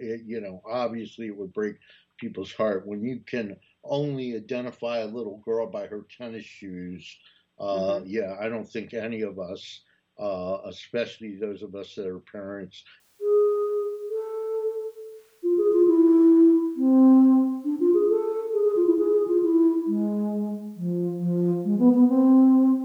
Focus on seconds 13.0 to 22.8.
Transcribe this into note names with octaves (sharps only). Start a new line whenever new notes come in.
G#4
A4
F4
G#4
F4
E4
C4
D4
F4
G#4
A4
G#4
G#4
F4
E4
G#4
G#4
F4
E4
G#3
F3
F3
G#3
B3
B3
C4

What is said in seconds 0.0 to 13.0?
It, you know, obviously, it would break people's heart when you can only identify a little girl by her tennis shoes. Uh, mm-hmm. Yeah, I don't think any of us, uh, especially those of us that are parents,